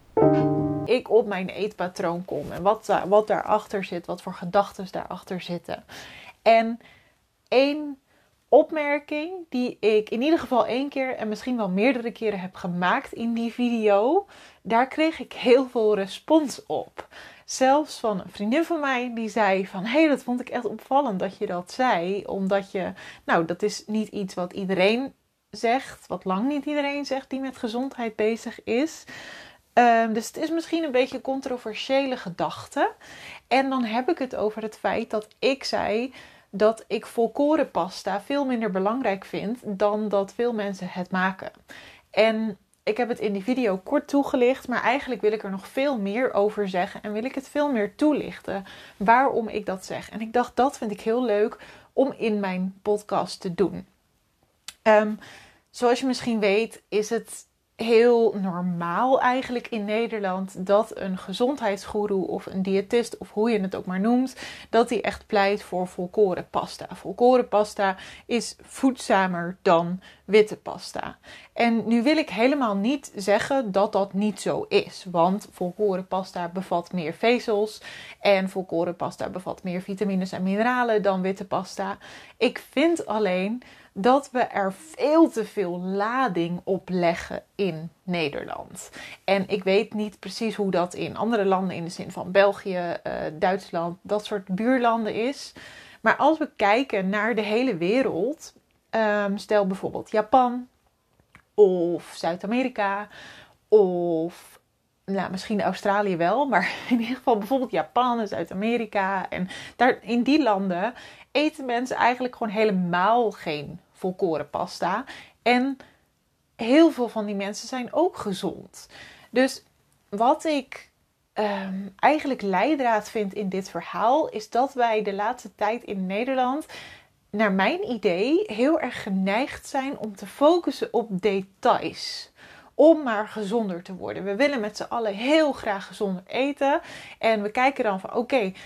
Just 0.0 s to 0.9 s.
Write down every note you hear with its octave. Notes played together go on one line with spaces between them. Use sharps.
A4
D3 D#4 G4
D3
D3